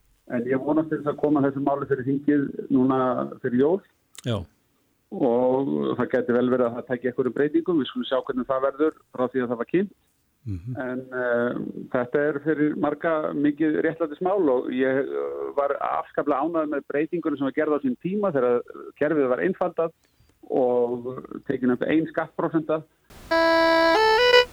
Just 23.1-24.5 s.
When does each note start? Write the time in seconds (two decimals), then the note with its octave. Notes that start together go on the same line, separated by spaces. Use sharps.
23.31 E4
23.96 A4
24.18 B4
24.33 B4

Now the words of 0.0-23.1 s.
en ég vonast til þess að koma þessu máli fyrir þingið núna fyrir jól. Já, og það getur vel verið að það tekja einhverjum breytingum, við skulum sjá hvernig það verður frá því að það var kynnt en uh, þetta er fyrir marga mikið réttlætismál og ég uh, var afskaplega ánægð með breytingunum sem var gerð á sín tíma þegar kerfið var einfaldað og tekin upp einn skattprósenta.